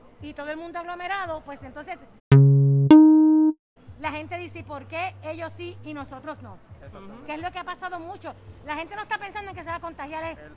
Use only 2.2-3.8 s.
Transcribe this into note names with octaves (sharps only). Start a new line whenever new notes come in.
C#3
D#4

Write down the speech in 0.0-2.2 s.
y todo el mundo aglomerado, pues entonces